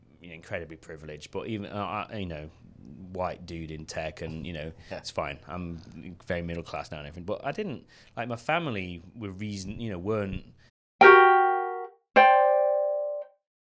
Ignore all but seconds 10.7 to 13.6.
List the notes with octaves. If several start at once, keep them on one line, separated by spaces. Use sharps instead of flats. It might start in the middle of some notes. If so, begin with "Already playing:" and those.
F#4 G4 A#4 G5
C5 D5 G5